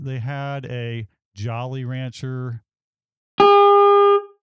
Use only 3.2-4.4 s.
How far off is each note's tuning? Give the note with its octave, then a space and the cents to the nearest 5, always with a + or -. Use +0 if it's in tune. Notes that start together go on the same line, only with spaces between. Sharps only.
G#4 -45